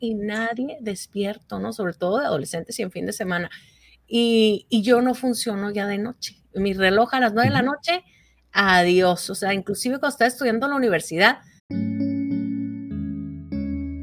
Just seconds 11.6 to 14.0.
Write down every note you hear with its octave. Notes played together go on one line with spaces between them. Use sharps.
G#2 F#3 A3 C#4
C#4
A2 F#3 A3 C#4
E2 D#3 G#3
D#2 C#3 G#3 C#4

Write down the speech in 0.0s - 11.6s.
y nadie despierto, ¿no? Sobre todo de adolescentes y en fin de semana. Y, y yo no funciono ya de noche. Mi reloj a las nueve de la noche, adiós. O sea, inclusive cuando estaba estudiando en la universidad,